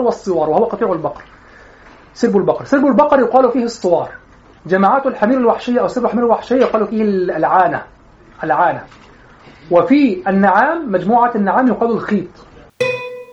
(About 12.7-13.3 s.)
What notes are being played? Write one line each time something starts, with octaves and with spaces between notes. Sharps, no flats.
B4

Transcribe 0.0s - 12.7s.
والصوار وهو قطيع البقر. سرب البقر. سرب البقر يقال فيه الصوار جماعات الحمير الوحشية أو سرب الحمير الوحشية يقال فيه العانة العانة. وفي النعام مجموعة النعام يقال الخيط.